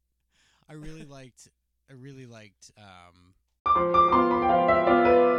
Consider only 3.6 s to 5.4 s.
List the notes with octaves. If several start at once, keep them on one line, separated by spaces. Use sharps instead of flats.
D6
F3 C6
D6
D6
B3 F4 C6
B5
G5
F3 F5
E5
B3 F4 D5
B4